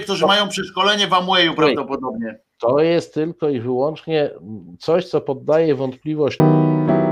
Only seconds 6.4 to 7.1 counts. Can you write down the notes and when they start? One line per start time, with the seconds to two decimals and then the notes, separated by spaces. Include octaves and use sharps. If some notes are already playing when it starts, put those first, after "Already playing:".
Already playing: D#3 F#3 B3 E4 G4
6.88 F#3 B3 E4 G4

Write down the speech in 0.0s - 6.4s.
którzy mają przeszkolenie w Amwayu prawdopodobnie. To jest tylko i wyłącznie coś, co poddaje wątpliwość